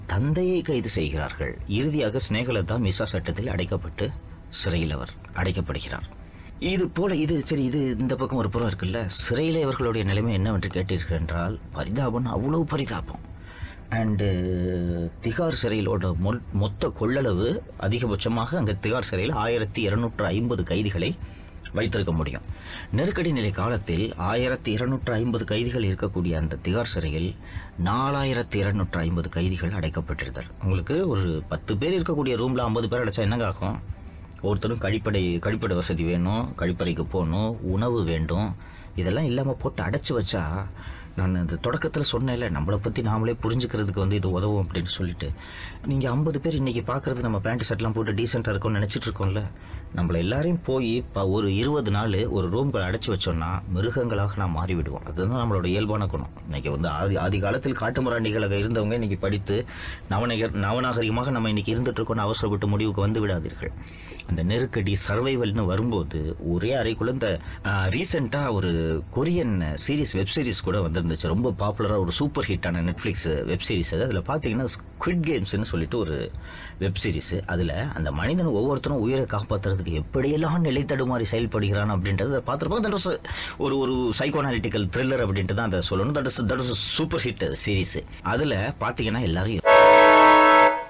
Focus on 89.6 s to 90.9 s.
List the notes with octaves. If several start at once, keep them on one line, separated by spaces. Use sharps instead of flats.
D#4 A4 B4 C#5 E5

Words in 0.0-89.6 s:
தந்தையை கைது செய்கிறார்கள். இறுதியாக ஸ்னேகலதா மிசா சட்டத்தில் அடைக்கப்பட்டு சிறையில் அவர் அடைக்கப்படுகிறார். இது போல இது சரி இது இந்த பக்கம் ஒரு புறம் இருக்குல்ல? சிறையில் இவர்களுடைய நிலைமை என்னவென்று கேட்டீர்கள் என்றால் பரிதாபம் அவ்வளவு பரிதாபம். அண்டு திகார் சிறையிலோட மொ மொத்த கொள்ளளவு அதிகபட்சமாக அங்கே திகார் சிறையில் ஆயிரத்தி இருநூற்று ஐம்பது கைதிகளை வைத்திருக்க முடியும். நெருக்கடி நிலை காலத்தில் ஆயிரத்தி இருநூற்று ஐம்பது கைதிகள் இருக்கக்கூடிய அந்த திகார் சிறையில் நாலாயிரத்தி இருநூற்று ஐம்பது கைதிகள் அடைக்கப்பட்டிருந்தார் உங்களுக்கு ஒரு பத்து பேர் இருக்கக்கூடிய ரூமில் ஐம்பது பேர் அடைச்சா என்னங்க ஆகும்? ஒருத்தரும் கழிப்படை கழிப்படை வசதி வேணும் கழிப்பறைக்கு போகணும் உணவு வேண்டும். இதெல்லாம் இல்லாமல் போட்டு அடைச்சி வச்சா நான் இந்த தொடக்கத்தில் சொன்னேன்ல நம்மளை பற்றி நாமளே புரிஞ்சுக்கிறதுக்கு வந்து இது உதவும் அப்படின்னு சொல்லிட்டு. நீங்கள் ஐம்பது பேர் இன்றைக்கி பார்க்குறது நம்ம பேண்ட் ஷர்ட்லாம் போட்டு டீசெண்டாக இருக்கும்னு நினச்சிட்டு இருக்கோம்ல நம்மளை எல்லாரையும் போய் இப்போ ஒரு இருபது நாள் ஒரு ரூம்களை அடைச்சி வச்சோம்னா மிருகங்களாக நாம் மாறிவிடுவோம். அதுதான் நம்மளோட இயல்பான குணம். இன்றைக்கி வந்து ஆதி ஆதி காலத்தில் காட்டுமிராண்டிகளாக இருந்தவங்க இன்றைக்கி படித்து நவநகர் நவநாகரிகமாக நம்ம இன்றைக்கி இருந்துட்டு இருக்கோம்னு அவசரப்பட்டு முடிவுக்கு வந்து விடாதீர்கள். அந்த நெருக்கடி சர்வைவல்னு வரும்போது ஒரே அறைக்குள்ள இந்த ரீசெண்டாக ஒரு கொரியன் சீரீஸ் வெப் சீரிஸ் கூட இருந்துச்சு. ரொம்ப பாப்புலராக ஒரு சூப்பர் ஹிட்டான நெட்ஃப்ளிக்ஸ் வெப்சீரிஸ் அது. அதில் பார்த்தீங்கன்னா ஸ்குவிட் கேம்ஸ்னு சொல்லிட்டு ஒரு வெப்சீரிஸ் அதில் அந்த மனிதன் ஒவ்வொருத்தரும் உயிரை காப்பாற்றுறதுக்கு எப்படியெல்லாம் நிலை தடுமாறி செயல்படுகிறான் அப்படின்றது அதை பார்த்துருப்போம். தட் வாஸ் ஒரு ஒரு சைக்கோனாலிட்டிக்கல் த்ரில்லர் அப்படின்ட்டு தான் அதை சொல்லணும். That is that is super hit series அதில் பார்த்தீங்கன்னா எல்லாரும்